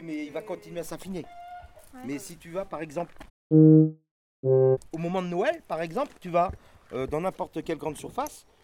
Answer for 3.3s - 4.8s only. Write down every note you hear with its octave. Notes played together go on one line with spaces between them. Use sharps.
D#3
C3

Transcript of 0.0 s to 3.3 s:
mais il va continuer à s'affiner. Mais si tu vas, par exemple,